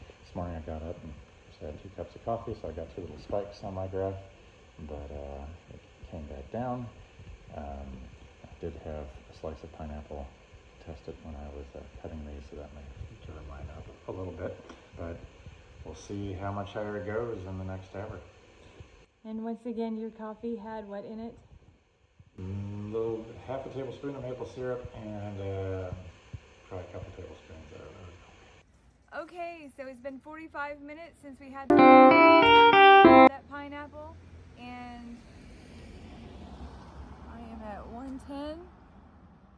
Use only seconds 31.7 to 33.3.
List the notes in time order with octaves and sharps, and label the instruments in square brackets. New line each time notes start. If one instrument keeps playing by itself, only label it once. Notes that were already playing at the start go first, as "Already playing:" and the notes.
Already playing: [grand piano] D4 F4 G4
[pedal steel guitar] C4
E4
A#4
G4
[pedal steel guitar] C4 [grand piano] E4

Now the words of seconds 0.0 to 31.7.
This morning I got up and just had two cups of coffee, so I got two little spikes on my graph, but uh, it came back down. Um, I did have a slice of pineapple tested when I was uh, cutting these, so that may turn mine up a little bit, but we'll see how much higher it goes in the next hour. And once again, your coffee had what in it? Mm, little half a tablespoon of maple syrup and uh, probably a couple tablespoons of oat Okay, so it's been 45 minutes since we had